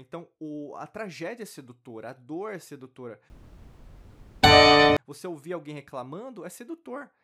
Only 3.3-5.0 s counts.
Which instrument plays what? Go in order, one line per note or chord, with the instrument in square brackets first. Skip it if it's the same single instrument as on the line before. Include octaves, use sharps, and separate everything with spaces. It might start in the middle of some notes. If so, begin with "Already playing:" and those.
[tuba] D3 [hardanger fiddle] D5 D#5 [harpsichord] F#5